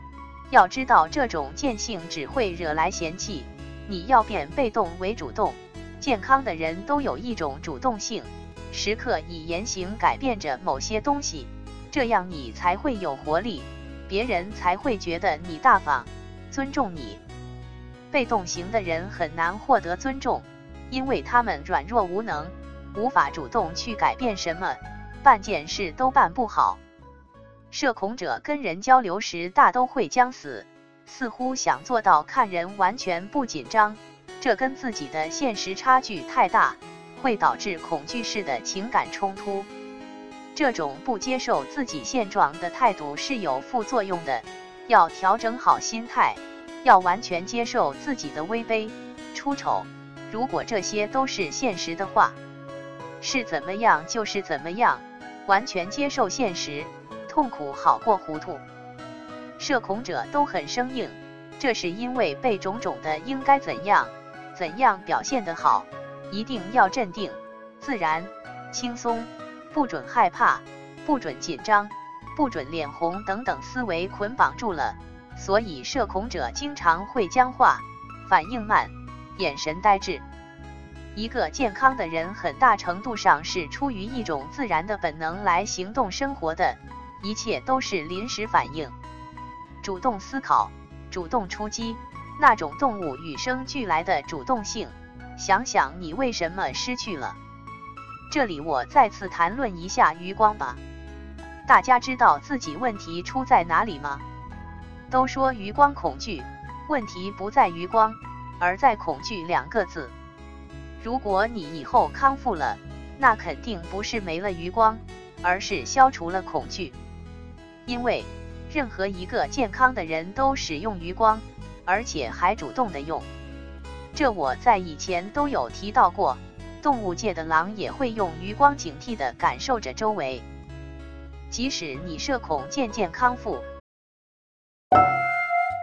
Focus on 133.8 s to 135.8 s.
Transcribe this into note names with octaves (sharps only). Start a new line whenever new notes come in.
F5 F#5 E6